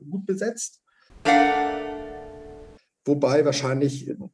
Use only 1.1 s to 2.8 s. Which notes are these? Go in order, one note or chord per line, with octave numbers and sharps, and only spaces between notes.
A3 D4 A#4 D5 F5 F#5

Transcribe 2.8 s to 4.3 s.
Wobei wahrscheinlich